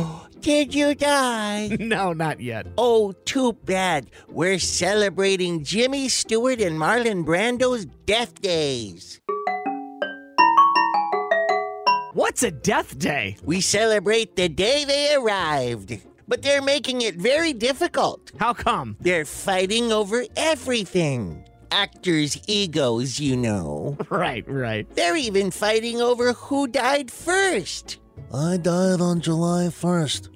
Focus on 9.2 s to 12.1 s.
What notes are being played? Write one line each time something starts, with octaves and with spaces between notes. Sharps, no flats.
G#4
F#5
C#4
C#5
E4 B5
C#6
E4 B5
G#5
G#4 F#5
E5
G#4 F#5
C#5 B5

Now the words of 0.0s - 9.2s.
Did you die? no, not yet. Oh, too bad. We're celebrating Jimmy Stewart and Marlon Brando's death days.